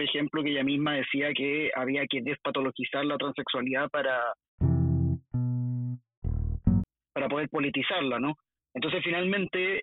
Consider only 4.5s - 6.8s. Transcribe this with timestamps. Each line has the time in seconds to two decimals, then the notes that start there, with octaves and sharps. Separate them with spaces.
4.61 F2 C3 E3
5.34 B2
6.24 D#1
6.67 A1 G2 F#3 A#3